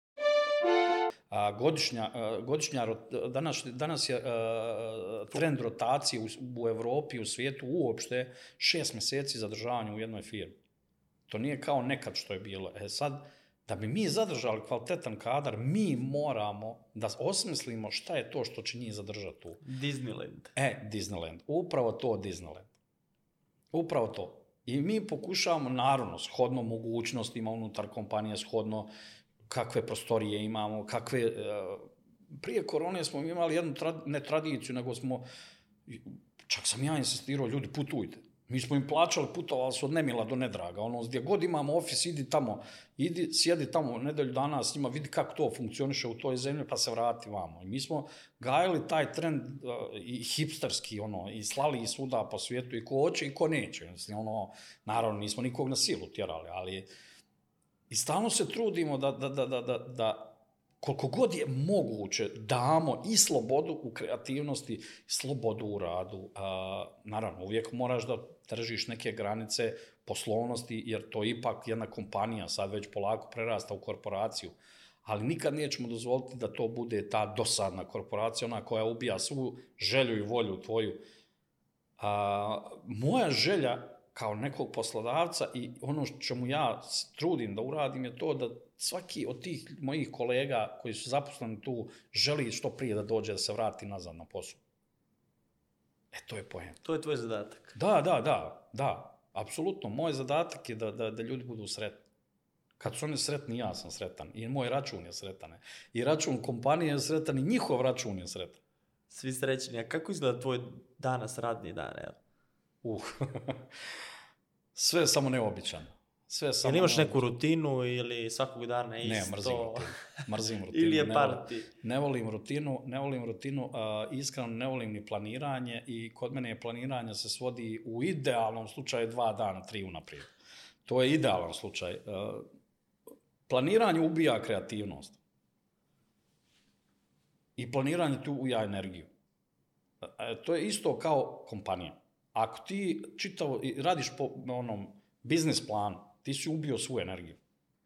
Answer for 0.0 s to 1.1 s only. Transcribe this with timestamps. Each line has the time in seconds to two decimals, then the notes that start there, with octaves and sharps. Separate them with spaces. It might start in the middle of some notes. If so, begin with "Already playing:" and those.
0.20 D5
0.63 F4 A4 F#5